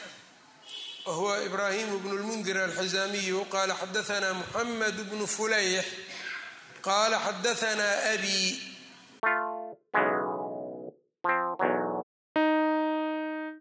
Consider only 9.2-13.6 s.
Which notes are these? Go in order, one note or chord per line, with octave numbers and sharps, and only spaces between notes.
A3 F4
B1 C#3 E3 G#3 B3
F3 C4
B1 E2 F#3
D#4